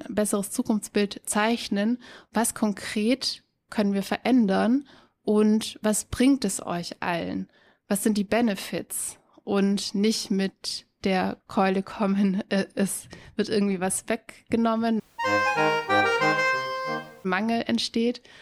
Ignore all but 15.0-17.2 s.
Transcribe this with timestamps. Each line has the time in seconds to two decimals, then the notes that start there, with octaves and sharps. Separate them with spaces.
15.19 A#5
15.24 G#2 C5 C6
15.46 G#5
15.56 D#3 G#3 A#4 A#5
15.89 G#2 G4 G5
16.05 A#4 A#5
16.20 D#3 G#3 C5 C6
16.37 C5 C6
16.53 C3
16.86 D#3 A#3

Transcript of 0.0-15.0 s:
besseres Zukunftsbild zeichnen, was konkret können wir verändern und was bringt es euch allen? Was sind die Benefits? Und nicht mit der Keule kommen, äh, es wird irgendwie was weggenommen,